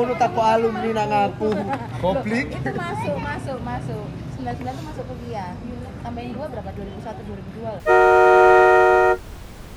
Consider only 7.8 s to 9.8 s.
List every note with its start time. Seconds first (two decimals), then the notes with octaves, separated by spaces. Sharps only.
7.86 F#4 A#4 D#5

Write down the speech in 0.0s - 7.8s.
lu takut alumni nang aku. Koplik. itu masuk masuk masuk. 99 itu masuk kuliah. Tambahin dua berapa 2001 2002